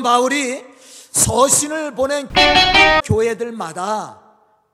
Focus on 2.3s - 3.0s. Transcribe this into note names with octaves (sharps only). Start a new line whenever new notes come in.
D4 F#4
F#4
D#4 G4